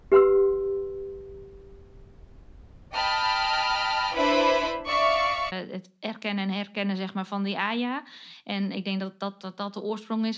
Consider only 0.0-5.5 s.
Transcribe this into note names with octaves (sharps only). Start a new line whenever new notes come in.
G4 B4 F#5 C6 E6
D#5 G5 A5 B5 F6
D4 E4 B4 C5 E5 B5
D5 E5 F5 C#6